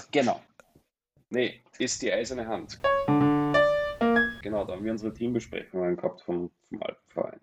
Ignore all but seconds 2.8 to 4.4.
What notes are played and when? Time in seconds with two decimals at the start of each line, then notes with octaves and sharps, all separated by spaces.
2.84 C#5
3.08 D3
3.21 D3
3.54 D5
4.01 A#3
4.16 G#6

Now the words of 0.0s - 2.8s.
Genau. Nee, ist die eiserne Hand.